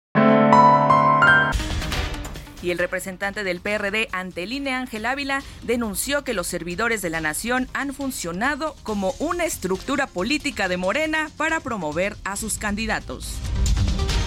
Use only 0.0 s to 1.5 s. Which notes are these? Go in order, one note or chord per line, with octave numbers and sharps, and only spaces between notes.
D3 A3 C4
B5
C6
F6
G6